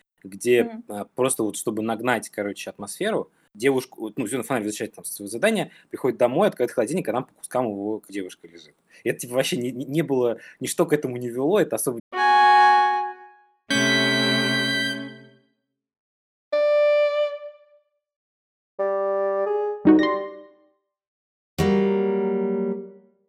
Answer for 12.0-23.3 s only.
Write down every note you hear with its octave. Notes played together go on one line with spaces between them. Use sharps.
F#4 G#5
C3 A3 C#4 G6 B6
D5
G3
G#4
D2 G3 D#4 F#4
G3 C6 A#6
F#3 G3 A#3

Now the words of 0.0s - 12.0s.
где э, просто вот чтобы нагнать, короче, атмосферу, девушку, ну, зеленый фонарь возвращает там со своего задания, приходит домой, открывает холодильник, а там по кускам его девушка лежит. И это типа вообще не, не- не было, ничто к этому не вело, это особо